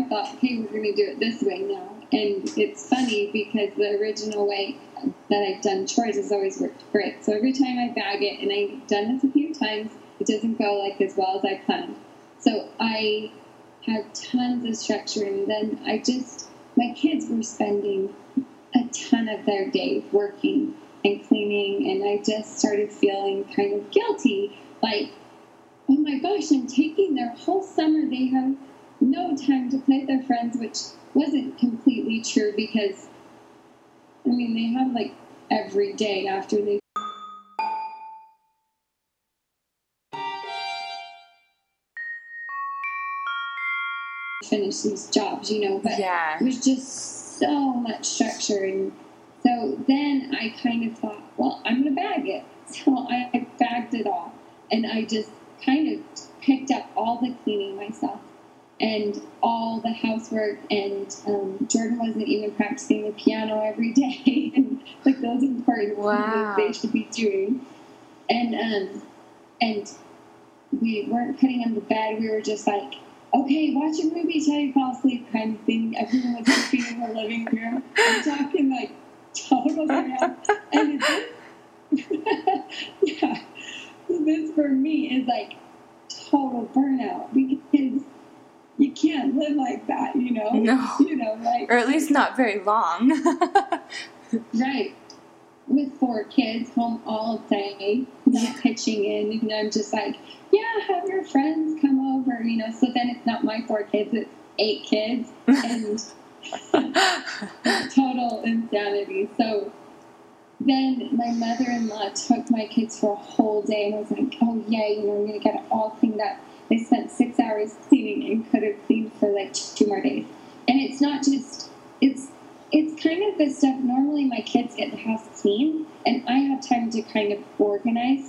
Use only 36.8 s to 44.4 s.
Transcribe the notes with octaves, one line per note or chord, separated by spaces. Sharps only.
D#6
A5
G4 A#5
F5 G5
A#6
C#6
D7
F6
C7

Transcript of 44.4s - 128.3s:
finish these jobs, you know, but yeah. it was just so much structure. And so then I kind of thought, well, I'm going to bag it. So I bagged it all. And I just kind of picked up all the cleaning myself and all the housework. And um, Jordan wasn't even practicing the piano every day, and like those important wow. things they should be doing. And um, and we weren't putting him to bed. We were just like, okay, watch a movie till you fall asleep, kind of thing. Everyone was sleeping in the living room. I'm talking like total and yeah this for me is like total burnout because you can't live like that, you know? No. You know, like or at least not very long. right. With four kids home all day, not pitching in, and I'm just like, yeah, have your friends come over, you know. So then it's not my four kids; it's eight kids, and total insanity. So then my mother-in-law took my kids for a whole day and I was like, oh yeah, you know, I'm gonna get it all cleaned up. They spent six hours cleaning and could have cleaned for like two more days. And it's not just it's it's kind of the stuff normally my kids get the house clean and I have time to kind of organize